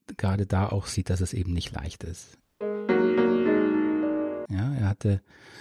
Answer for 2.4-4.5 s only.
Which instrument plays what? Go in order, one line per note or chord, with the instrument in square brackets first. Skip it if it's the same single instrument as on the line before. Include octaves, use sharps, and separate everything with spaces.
[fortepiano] G#3 [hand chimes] A#4
[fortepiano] F#3 A#3 [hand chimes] D#4
[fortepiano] F#3 A#3 [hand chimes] D5
[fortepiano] G#3 [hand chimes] D#4
[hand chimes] D#4
D5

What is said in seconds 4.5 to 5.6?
Ja, er hatte